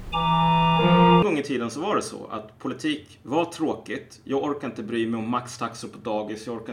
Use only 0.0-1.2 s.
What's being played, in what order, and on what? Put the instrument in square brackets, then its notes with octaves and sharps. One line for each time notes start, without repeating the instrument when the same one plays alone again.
[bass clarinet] E3 [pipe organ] G#5 A#5 D6
[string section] F3 [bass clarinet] A#4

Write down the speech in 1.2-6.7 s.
gång i tiden så var det så att politik var tråkigt. Jag orkar inte bry mig om maxtaxor på dagis. Jag orkar